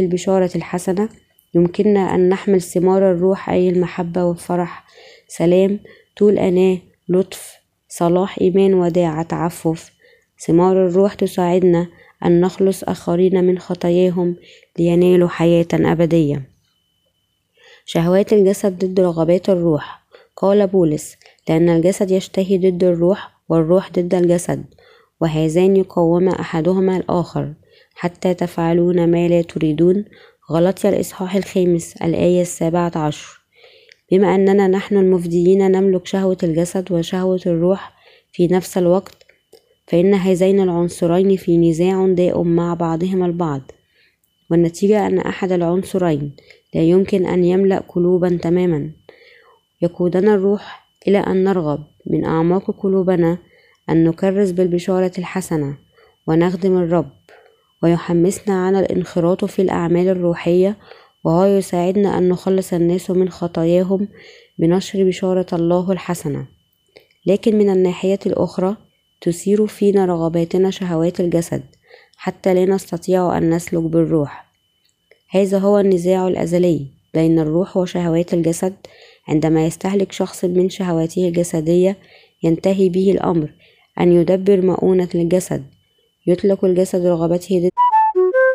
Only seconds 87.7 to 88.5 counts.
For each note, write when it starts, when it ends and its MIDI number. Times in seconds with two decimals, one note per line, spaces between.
87.78 87.89 83
87.91 88.10 81
88.15 88.32 66
88.33 88.50 72